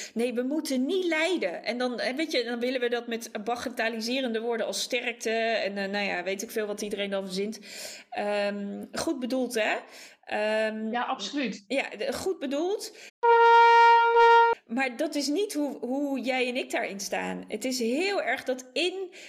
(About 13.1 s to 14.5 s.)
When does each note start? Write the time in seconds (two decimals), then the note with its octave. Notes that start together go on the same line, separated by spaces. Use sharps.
13.24 A#4
14.15 A#4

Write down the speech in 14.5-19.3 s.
Maar dat is niet hoe, hoe jij en ik daarin staan. Het is heel erg dat in